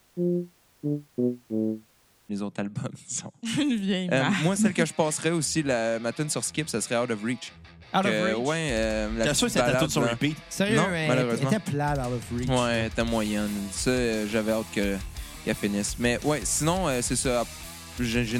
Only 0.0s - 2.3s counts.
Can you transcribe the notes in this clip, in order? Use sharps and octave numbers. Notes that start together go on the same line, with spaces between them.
F3
D3
B2
A2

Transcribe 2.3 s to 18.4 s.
les autres albums, disons. Une vieille Euh, marde. moi, celle que je passerais aussi, la, ma tune sur Skip, ça serait Out of Reach. Out of Reach. Ouais, euh, la T'as sûr que c'était tout sur repeat? Sérieux, Non, elle malheureusement. était plate, Out of Reach. Ouais, elle était moyenne. Ça, euh, j'avais hâte que- qu'elle finisse. Mais ouais, sinon, euh, c'est ça. J'ai